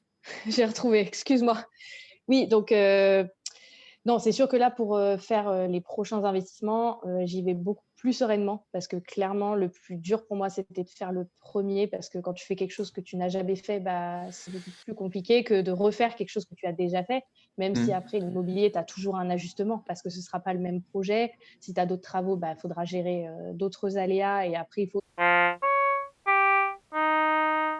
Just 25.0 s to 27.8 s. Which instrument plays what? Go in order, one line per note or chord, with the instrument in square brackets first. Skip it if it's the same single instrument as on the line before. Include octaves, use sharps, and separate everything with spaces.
[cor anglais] F3
C#5
G4
D#4